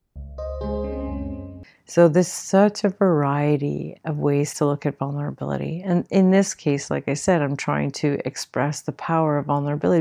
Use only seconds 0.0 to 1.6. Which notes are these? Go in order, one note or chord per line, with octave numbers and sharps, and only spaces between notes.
C#2
C5 D#5
C#3 G#3 G#4 C5
C#4
C4
C#4
F#2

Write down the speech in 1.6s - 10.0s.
so there's such a variety of ways to look at vulnerability. And in this case, like I said, I'm trying to express the power of vulnerability